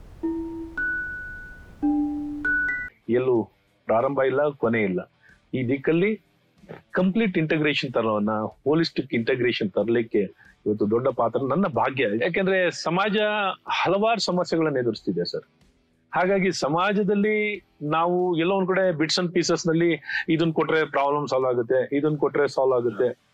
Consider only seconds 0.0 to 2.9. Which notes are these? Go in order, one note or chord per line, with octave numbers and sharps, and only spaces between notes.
E4
F#6
D4
F#6
B6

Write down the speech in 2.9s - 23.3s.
ಎಲ್ಲೂ ಪ್ರಾರಂಭ ಇಲ್ಲ, ಕೊನೆ ಇಲ್ಲ. ಈ ದಿಕ್ಕಲ್ಲಿ ಕಂಪ್ಲೀಟ್ ಇಂಟಗ್ರೇಷನ್ ತರವನ್ನ ಹೋಲಿಸ್ಟಿಕ್ ಇಂಟಗ್ರೇಷನ್ ತರಲಿಕ್ಕೆ ಇವತ್ತು ದೊಡ್ಡ ಪಾತ್ರ ನನ್ನ ಭಾಗ್ಯ. ಯಾಕೆಂದ್ರೆ ಸಮಾಜ ಹಲವಾರು ಸಮಸ್ಯೆಗಳನ್ನು ಎದುರಿಸ್ತಿದೆ ಸರ್. ಹಾಗಾಗಿ ಸಮಾಜದಲ್ಲಿ ನಾವು ಎಲ್ಲೋ ಒಂದ್ ಕಡೆ ಬಿಟ್ಸ್ ಅಂಡ್ ಪೀಸಸ್ನಲ್ಲಿ ಇದನ್ ಕೊಟ್ರೆ ಪ್ರಾಬ್ಲಮ್ ಸಾಲ್ವ್ ಆಗುತ್ತೆ ಇದನ್ ಕೊಟ್ರೆ ಸಾಲ್ವ್ ಆಗುತ್ತೆ.